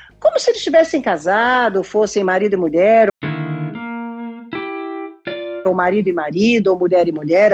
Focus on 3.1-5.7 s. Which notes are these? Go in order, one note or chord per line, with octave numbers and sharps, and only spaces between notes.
D3 D#3 G#3 A#3 E4
A#3
E4 G4
F4 D5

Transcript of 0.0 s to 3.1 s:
Como se eles tivessem casado, fossem marido e mulher,